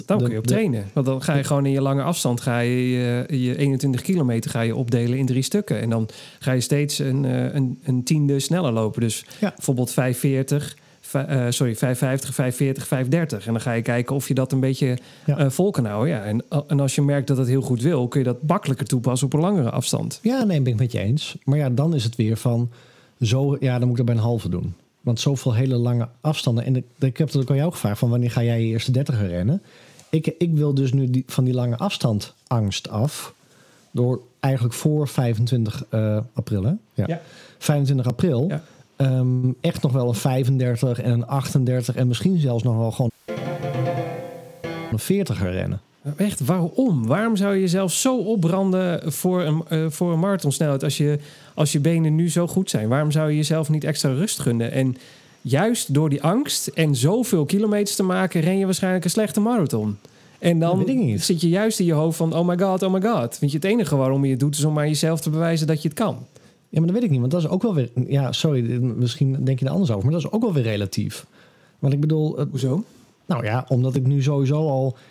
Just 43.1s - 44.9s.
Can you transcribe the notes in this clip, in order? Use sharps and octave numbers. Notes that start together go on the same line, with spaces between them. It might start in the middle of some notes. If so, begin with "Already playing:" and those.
F3 A3
E3 G3
D3 F3
D3 F3
C3 E3
D3 F3
E3 G3
E3 G3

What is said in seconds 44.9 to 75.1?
een 40er rennen. Echt, waarom? Waarom zou je jezelf zo opbranden voor een, eh, voor een marathonsnelheid als je, als je benen nu zo goed zijn? Waarom zou je jezelf niet extra rust gunnen? En juist door die angst en zoveel kilometers te maken, ren je waarschijnlijk een slechte marathon. En dan zit je juist in je hoofd van, oh my god, oh my god. Want je het enige waarom je het doet is om aan jezelf te bewijzen dat je het kan. Ja, maar dat weet ik niet, want dat is ook wel weer... Ja, sorry, misschien denk je er anders over, maar dat is ook wel weer relatief. Want ik bedoel, het- Hoezo? Nou ja, omdat ik nu sowieso al.